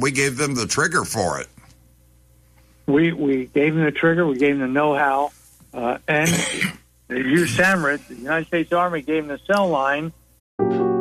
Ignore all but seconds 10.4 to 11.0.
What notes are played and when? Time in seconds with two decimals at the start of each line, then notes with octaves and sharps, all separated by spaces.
10.59 A#2 F#3 A#3 C#4 G4
10.80 F#4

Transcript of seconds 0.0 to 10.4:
We gave them the trigger for it. We we gave them the trigger. We gave them the know-how, uh, and the USAMRIID, the United States Army, gave them the cell line.